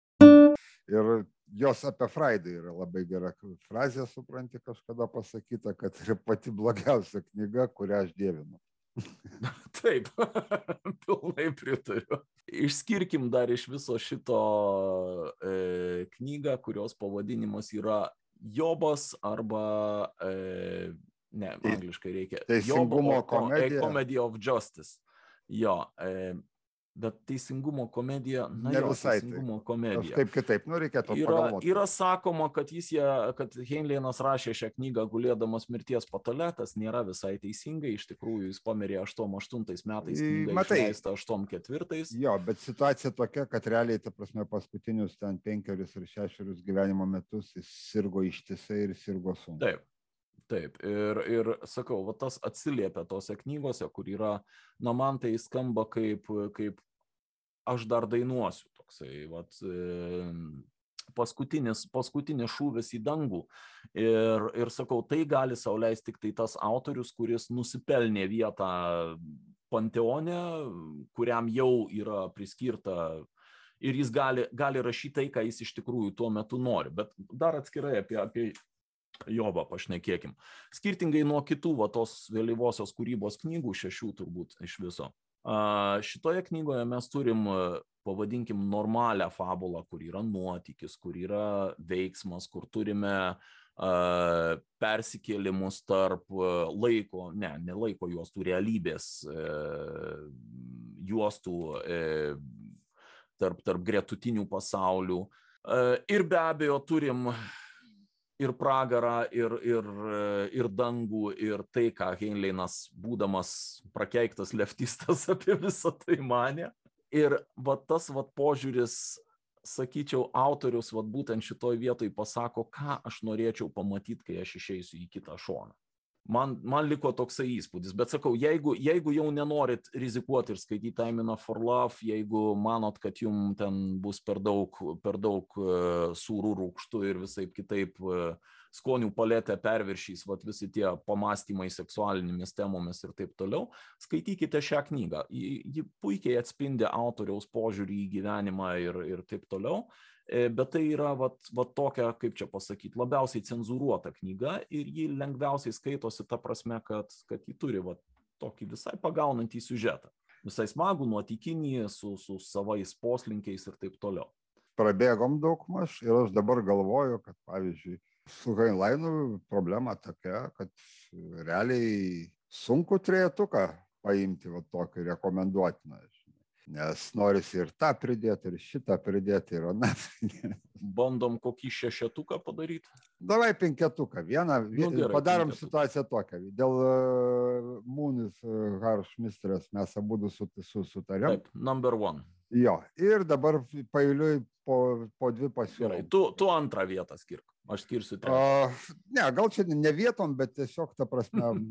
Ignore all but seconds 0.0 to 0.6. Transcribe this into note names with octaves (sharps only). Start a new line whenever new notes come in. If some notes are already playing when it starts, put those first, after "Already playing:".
D4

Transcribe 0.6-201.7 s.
Ir jos apie Friday yra labai gera frazė, supranti, kažkada pasakyta, kad yra pati blogiausia knyga, kurią aš dievinu. Taip, pilnai pritariu. Išskirkim dar iš viso šito e, knygą, kurios pavadinimas yra Jobas arba, e, ne, angliškai reikia. Teisingumo komedija. Comedy of Justice. Jo, e, bet teisingumo komedija, na, Ne visai teisingumo taip. komedija. Kažkaip kitaip, nu reikėtų Yra, pagalvoti. yra sakoma, kad, jis ją, kad Heinleinas rašė šią knygą gulėdamas mirties patale, tas nėra visai teisingai, iš tikrųjų jis pamirė 88 metais, matai. išleista 84. Jo, bet situacija tokia, kad realiai, ta prasme, paskutinius ten penkerius ir šešerius gyvenimo metus jis sirgo ištisai ir sirgo sunkiai. Taip. Taip, ir, ir sakau, va tas atsiliepia tose knygose, kur yra, na man tai skamba kaip, kaip aš dar dainuosiu, toksai, vat, e, paskutinis, paskutinis šūvis į dangų. Ir, ir sakau, tai gali sauliaisti tik tai tas autorius, kuris nusipelnė vietą panteone, kuriam jau yra priskirta ir jis gali, gali rašyti tai, ką jis iš tikrųjų tuo metu nori. Bet dar atskirai apie, apie Jobą pašnekėkim. Skirtingai nuo kitų va, tos vėlyvosios kūrybos knygų, šešių turbūt iš viso. Šitoje knygoje mes turim, pavadinkim, normalią fabulą, kur yra nuotykis, kur yra veiksmas, kur turime persikėlimus tarp laiko, ne, ne laiko juostų, realybės e, juostų e, tarp, tarp gretutinių pasaulių. E, Ir be abejo turim ir pragarą, ir, ir, ir dangų, ir tai, ką Heinleinas, būdamas prakeiktas leftistas, apie visą tai mane. Ir va tas va požiūris, sakyčiau, autorius va būtent šitoj vietoj pasako, ką aš norėčiau pamatyti, kai aš išeisiu į kitą šoną. Man, man liko toksai įspūdis, bet sakau, jeigu, jeigu jau nenorit rizikuoti ir skaityti Time Enough for Love, jeigu manot, kad jums ten bus per daug, per daug uh, sūrų rūkštų ir visai kitaip uh, skonių paletė perviršys, vat visi tie pamastymai seksualinėmis temomis ir taip toliau, skaitykite šią knygą. Ji, ji puikiai atspindi autoriaus požiūrį į gyvenimą ir, ir taip toliau. E, Bet tai yra vat, vat tokia, kaip čia pasakyti, labiausiai cenzuruota knyga ir ji lengviausiai skaitosi ta prasme, kad, kad ji turi vat, tokį visai pagaunantį siužetą. Visai smagų, nuotikinį, su, su savais poslinkiais ir taip toliau. Prabėgom daug maž ir aš dabar galvoju, kad pavyzdžiui, su Heinleinu problema tokia, kad realiai sunku trejetuką paimti va tokį rekomenduotiną. Nes norisi ir tą pridėti, ir šitą pridėti, ir aną. Bandom kokį šešetuką padaryti. Davai penketuką. Vieną, Nu, gerai, padarom penketuką. situaciją tokią. Dėl uh, Mūnis uh, Haršmistrės mes abu su, su, sutarėm. Taip, number one. Jo. Ir dabar pailiui po, po dvi Gerai, pasiūlymai. tu, tu antrą vietą skirk. Aš skirsiu trečią. O, ne, gal čia ne vietom, bet tiesiog, ta prasme,